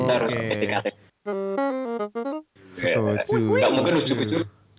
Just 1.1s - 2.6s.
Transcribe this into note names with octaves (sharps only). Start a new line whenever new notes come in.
G#3
G3
C#4
C4
A#3
G#3
A#3
C#4
D#4